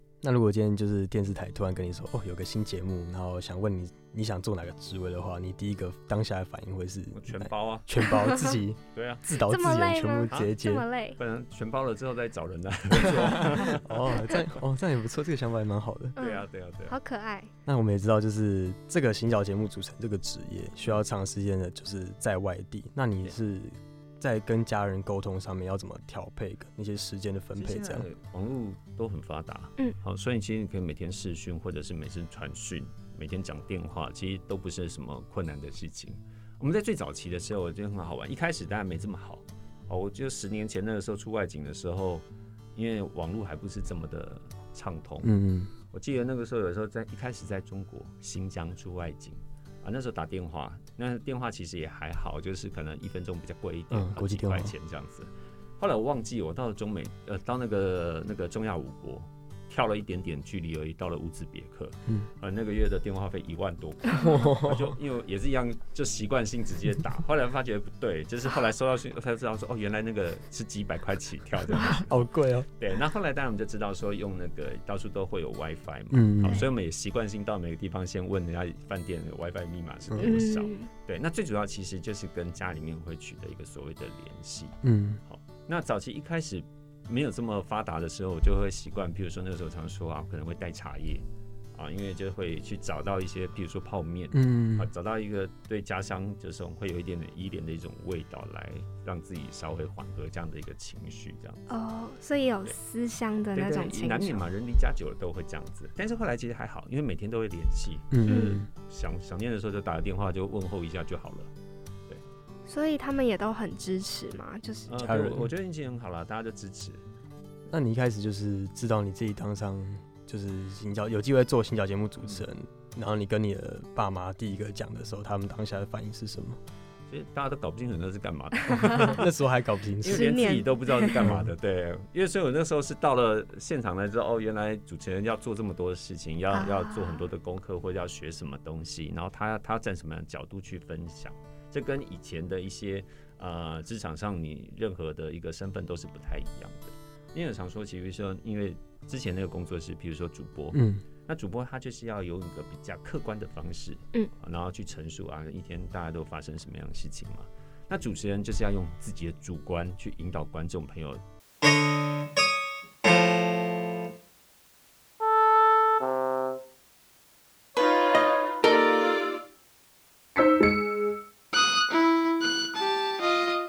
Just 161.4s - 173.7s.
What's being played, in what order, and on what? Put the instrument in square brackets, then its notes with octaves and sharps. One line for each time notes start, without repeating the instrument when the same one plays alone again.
[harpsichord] D3 C#5 D#5
C#5 D#6
A2 F3
[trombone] A4
C3
[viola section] D#4 F4 [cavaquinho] B4 [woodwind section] C#5
[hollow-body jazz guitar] D#5
[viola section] A#3 F4 D5 [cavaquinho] D#4 [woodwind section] G4 E6 [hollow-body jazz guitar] A4 A#4
[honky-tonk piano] D#4 C5 E6 B6 C#7
G#3 C#7
[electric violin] D#6 F#6
E4
F#6
G4 A5
F4 D#5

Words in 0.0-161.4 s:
那如果今天就是电视台突然跟你说，哦，有个新节目，然后想问你，你想做哪个职位的话，你第一个当下的反应会是全包啊，全 包自己，对啊，自导自演，全部直接接，这么累，不然全包了之后再找人 呢。哦，这样哦，这样也不错，这个想法也蛮好的。对啊，对啊，对啊，好可爱。那我们也知道，就是这个行脚节目组成这个职业需要长时间的，就是在外地。那你是？在跟家人沟通上面要怎么调配那些时间的分配？这样网络都很发达，嗯，好，所以其实你可以每天视讯，或者是每次传讯，每天讲电话，其实都不是什么困难的事情。我们在最早期的时候，我觉得很好玩。一开始当然没这么好，哦，我就十年前那个时候出外景的时候，因为网络还不是这么的畅通，嗯嗯，我记得那个时候有时候在一开始在中国新疆出外景。啊，那时候打电话，那电话其实也还好，就是可能一分钟比较贵一点，国际电话钱这样子。后来我忘记，我到了中美，呃，到那个那个中亚五国。跳了一点点距离而已，到了乌兹别克，嗯，呃，那个月的电话费一万多，就因为也是一样，就习惯性直接打。后来发觉不对，就是后来收到讯才知道说，哦，原来那个是几百块起跳的，好贵哦。对，那后来当然我们就知道说，用那个到处都会有 WiFi 嘛，嗯，好，所以我们也习惯性到每个地方先问人家饭店的 WiFi 密码是多少。对，那最主要其实就是跟家里面会取得一个所谓的联系，嗯，好，那早期一开始。没有这么发达的时候，我就会习惯，比如说那个时候常说啊，可能会带茶叶啊，因为就会去找到一些，比如说泡面，嗯，啊，找到一个对家乡就是会有一点点依恋的一种味道，来让自己稍微缓和这样的一个情绪，这样。哦，所以有思乡的那种情难免嘛，人离家久了都会这样子。但是后来其实还好，因为每天都会联系，嗯，想想念的时候就打个电话就问候一下就好了。所以他们也都很支持嘛，就是家人。我觉得运气很好了，大家就支持。那你一开始就是知道你自己当上就是新教有机会做新教节目主持人，然后你跟你的爸妈第一个讲的时候，他们当下的反应是什么？其实大家都搞不清楚那是干嘛的，那时候还搞不清楚，因为连自己都不知道是干嘛的。对，因为所以我那时候是到了现场才知道，哦，原来主持人要做这么多的事情，要要做很多的功课，或者要学什么东西，然后他他站什么样的角度去分享。这跟以前的一些呃职场上你任何的一个身份都是不太一样的。因为常说，其实说，因为之前那个工作是，比如说主播，嗯，那主播他就是要有一个比较客观的方式，嗯，然后去陈述啊，一天大家都发生什么样的事情嘛。那主持人就是要用自己的主观去引导观众朋友，